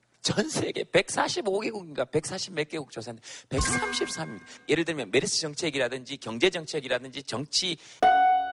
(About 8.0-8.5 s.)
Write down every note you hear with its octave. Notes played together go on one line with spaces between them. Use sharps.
F#5